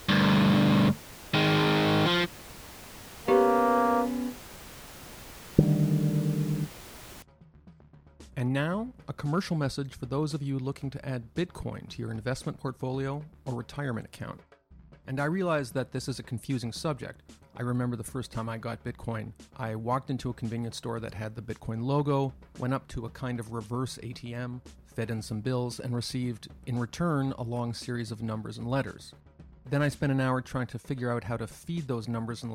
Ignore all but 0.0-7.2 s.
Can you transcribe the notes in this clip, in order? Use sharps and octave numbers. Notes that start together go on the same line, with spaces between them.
D2 G2
D#3 G#3
F3
A#3 B3 C#4 G4 B4
D3 D#3 G3 A3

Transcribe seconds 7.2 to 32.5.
and now, a commercial message for those of you looking to add Bitcoin to your investment portfolio or retirement account. And I realize that this is a confusing subject. I remember the first time I got Bitcoin, I walked into a convenience store that had the Bitcoin logo, went up to a kind of reverse ATM, fed in some bills, and received, in return, a long series of numbers and letters. Then I spent an hour trying to figure out how to feed those numbers and